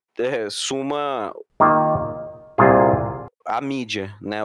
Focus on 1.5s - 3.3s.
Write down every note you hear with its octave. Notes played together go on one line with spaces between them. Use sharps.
D#3 A#3 F4 A#4
C2 A#2 A#3 F4 G#4